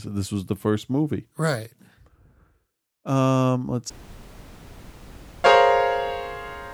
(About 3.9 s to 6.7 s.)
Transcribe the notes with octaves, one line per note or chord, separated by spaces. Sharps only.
G#4 A#4 C5 C#5 F5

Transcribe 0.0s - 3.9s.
this was the first movie. right. Um, let's